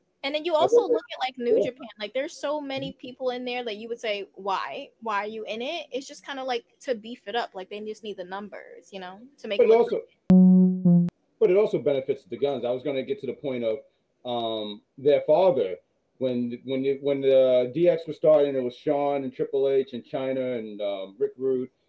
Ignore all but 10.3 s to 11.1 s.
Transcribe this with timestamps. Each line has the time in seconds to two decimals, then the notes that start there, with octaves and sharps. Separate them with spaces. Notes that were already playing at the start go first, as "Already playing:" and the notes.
Already playing: F#3
10.85 F3